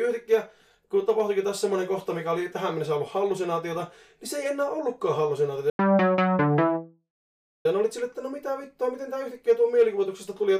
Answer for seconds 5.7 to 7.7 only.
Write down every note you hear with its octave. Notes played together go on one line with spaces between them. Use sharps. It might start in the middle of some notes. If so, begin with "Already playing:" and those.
G3
F#3
F#3
D3
E3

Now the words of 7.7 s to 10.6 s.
Ja ne olit sille, että no mitä vittua, miten tämä yhtäkkiä tuo mielikuvituksesta tuli ja